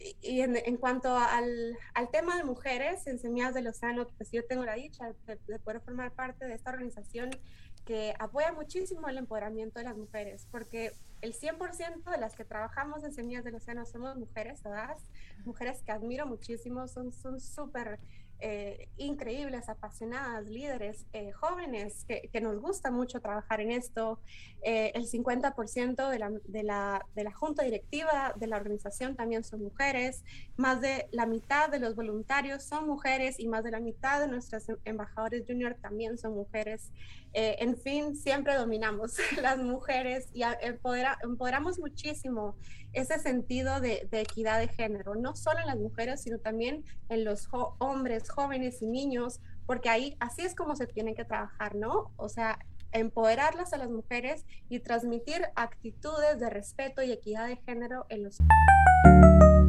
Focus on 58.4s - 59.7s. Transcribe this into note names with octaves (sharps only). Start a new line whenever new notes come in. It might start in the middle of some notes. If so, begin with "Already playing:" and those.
Already playing: D#2
A5
G5
F#5
D2 D3 F#3 F5
E5
D#5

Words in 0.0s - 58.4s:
y en, cuanto al, tema de mujeres en Semillas del Océano, pues yo tengo la dicha de, de, poder formar parte de esta organización que apoya muchísimo el empoderamiento de las mujeres, porque el 100% de las que trabajamos en Semillas del Océano somos mujeres, todas, mujeres que admiro muchísimo, son súper eh, increíbles, apasionadas, líderes, eh, jóvenes, que, que, nos gusta mucho trabajar en esto. Eh, el 50% de la, de, la, de la junta directiva de la organización también son mujeres, más de la mitad de los voluntarios son mujeres y más de la mitad de nuestros embajadores junior también son mujeres. en fin, siempre dominamos las mujeres y empodera, empoderamos muchísimo ese sentido de, de, equidad de género, no solo en las mujeres, sino también en los hombres, jóvenes y niños, porque ahí así es como se tiene que trabajar, ¿no? O sea, empoderarlas a las mujeres y transmitir actitudes de respeto y equidad de género en los